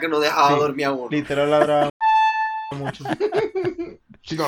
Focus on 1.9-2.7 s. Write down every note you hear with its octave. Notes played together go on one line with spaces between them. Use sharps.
A5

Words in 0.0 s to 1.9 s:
que no dejaba Sí. dormir a uno. Literal ladraba